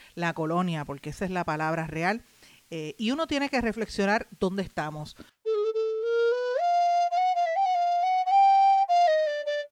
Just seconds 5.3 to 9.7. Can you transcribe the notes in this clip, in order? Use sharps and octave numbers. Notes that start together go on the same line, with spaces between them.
A4
G#4
A4
A4
A#4
B4
F5
F5
F#5
F5
E5
G5
F#5
F5
F#5
F#5
G5
F5
D#5
D5
D5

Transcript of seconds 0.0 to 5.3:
la colonia, porque esa es la palabra real eh, y uno tiene que reflexionar dónde estamos.